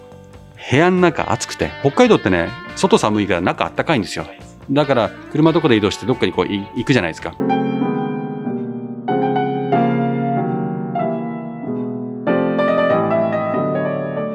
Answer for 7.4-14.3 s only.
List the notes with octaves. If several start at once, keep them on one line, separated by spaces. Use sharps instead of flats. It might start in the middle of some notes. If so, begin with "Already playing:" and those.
Already playing: C#3 F#3 A3 C4
G5
D#3 G#3 B3
B2 G3 A#3
C#3 F3 G#3 C4 F#5
G5
F#5
C#3 F3 A#3 F5
C3 D#3 F#3 A#3
F5
E3 G3 A#3 E5
B2 G#3 B3
C3 F3 A3 C4 D5
D5
D#5
D5
A2 E3 G3 D#5
E5
D#5
D3 F#3 B3 D#5
C#5
D5
A3 D5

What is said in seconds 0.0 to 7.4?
部屋の中暑くて、北海道ってね、外寒いから中あったかいんですよ。だから、車とかで移動してどっかにこう行くじゃないですか。